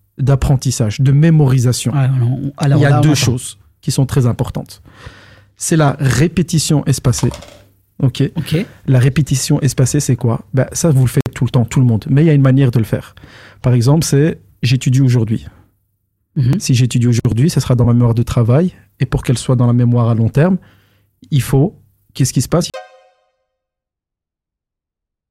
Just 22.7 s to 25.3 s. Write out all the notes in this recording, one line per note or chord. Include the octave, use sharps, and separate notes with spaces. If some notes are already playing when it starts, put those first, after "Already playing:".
C5 D#5 F#5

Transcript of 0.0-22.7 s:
d'apprentissage, de mémorisation alors Il y a là, deux choses qui sont très importantes. C'est la répétition espacée. Ok. Ok. La répétition espacée, c'est quoi? Ben, Ça, vous le faites tout le temps, tout le monde. Mais il y a une manière de le faire. Par exemple, c'est j'étudie aujourd'hui. Mhm. Si j'étudie aujourd'hui, ça sera dans ma mémoire de travail. Et pour qu'elle soit dans la mémoire à long terme, il faut, qu'est-ce qui se passe?